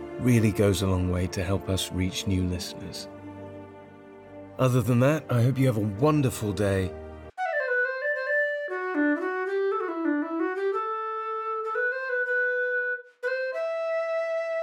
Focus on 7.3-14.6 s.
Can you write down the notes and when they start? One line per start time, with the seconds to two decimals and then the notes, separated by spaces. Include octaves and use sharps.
7.38 F#5
7.46 E5
7.53 D5
7.60 C5
7.68 B4
7.85 C5
8.02 D5
8.15 C5
8.27 D5
8.69 F#4
8.95 D4
9.16 E4
9.20 F#4
9.46 G4
9.72 A4
9.80 F#4
9.88 E4
10.05 D4
10.22 E4
10.40 F#4
10.56 G4
10.73 A4
11.64 A4
11.75 B4
11.92 C5
12.09 B4
12.26 B4
13.23 B4
13.27 C5
13.54 E5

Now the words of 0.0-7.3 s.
really goes a long way to help us reach new listeners. Other than that, I hope you have a wonderful day,